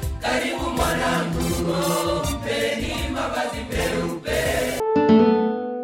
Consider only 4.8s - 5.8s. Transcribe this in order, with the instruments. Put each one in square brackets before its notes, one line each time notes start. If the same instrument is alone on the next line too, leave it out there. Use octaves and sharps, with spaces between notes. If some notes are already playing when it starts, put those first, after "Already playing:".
Already playing: [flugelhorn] A4
[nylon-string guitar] D4
A3
B3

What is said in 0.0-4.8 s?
Karibu mwanangu oh, mpeni mavazi meupe